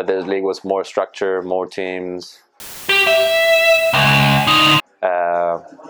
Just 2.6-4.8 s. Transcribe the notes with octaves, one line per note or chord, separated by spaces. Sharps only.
G4
E5
C#2
D3 D#4